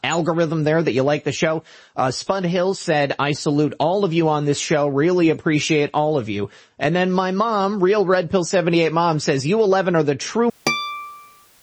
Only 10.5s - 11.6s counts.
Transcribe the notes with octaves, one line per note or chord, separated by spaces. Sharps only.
D6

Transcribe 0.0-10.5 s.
algorithm there that you like the show. Uh, Spud Hill said, I salute all of you on this show. Really appreciate all of you. And then my mom, Real Red Pill 78 mom says, you 11 are the true